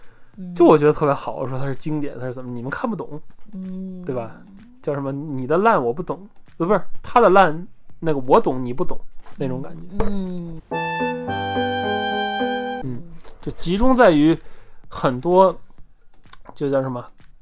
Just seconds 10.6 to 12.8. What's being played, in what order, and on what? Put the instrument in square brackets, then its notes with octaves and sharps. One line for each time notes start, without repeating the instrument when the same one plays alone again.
[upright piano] E3 [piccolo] A5
[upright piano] B3
[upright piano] G2 [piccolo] G5
[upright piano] B3
G#3
G#3
B3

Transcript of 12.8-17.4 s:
嗯就集中在于很多就叫什么，